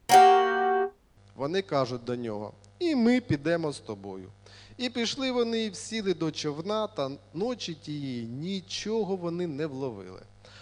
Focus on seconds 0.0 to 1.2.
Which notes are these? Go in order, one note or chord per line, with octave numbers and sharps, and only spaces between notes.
A#3 F#4 G4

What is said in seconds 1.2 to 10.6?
Вони кажуть до нього, і ми підемо з тобою. І пішли вони і всіли до човна, та ночі тієї нічого вони не вловили.